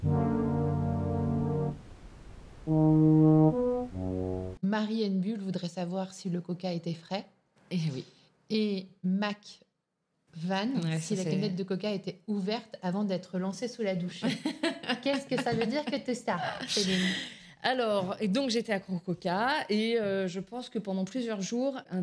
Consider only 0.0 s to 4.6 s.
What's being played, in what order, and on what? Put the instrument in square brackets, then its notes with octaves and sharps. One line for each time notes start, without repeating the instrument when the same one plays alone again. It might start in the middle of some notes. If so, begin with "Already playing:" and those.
[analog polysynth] F#2 D3 A#3
[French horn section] D#3
B3
F#2